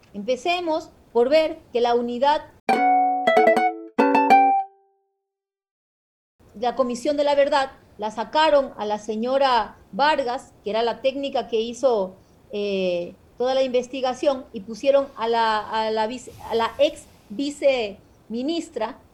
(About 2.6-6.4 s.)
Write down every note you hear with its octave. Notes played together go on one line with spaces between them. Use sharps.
G5
C#4 F#4 B4 F#5
E5
E4 A4 F#5
E5
F#5
C#4 G4 B4 A5
A5
G5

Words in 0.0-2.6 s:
Empecemos por ver que la unidad,